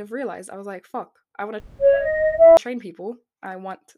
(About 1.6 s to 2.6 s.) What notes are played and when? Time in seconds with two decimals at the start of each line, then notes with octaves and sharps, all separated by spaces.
1.80 C#5
1.92 E5
2.00 D#5
2.37 E4 E5